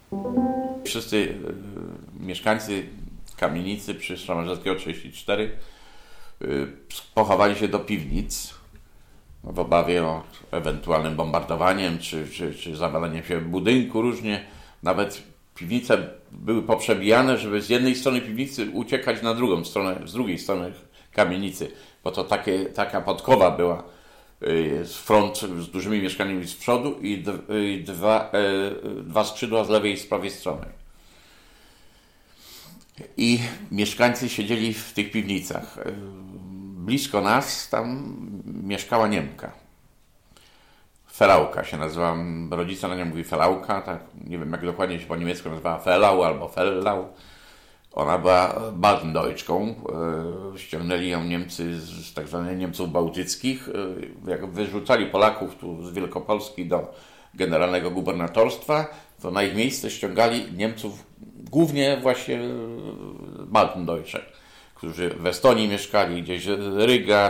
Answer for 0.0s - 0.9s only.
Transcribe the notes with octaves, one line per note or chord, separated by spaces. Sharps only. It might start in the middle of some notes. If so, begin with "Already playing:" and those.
G3
B3
C4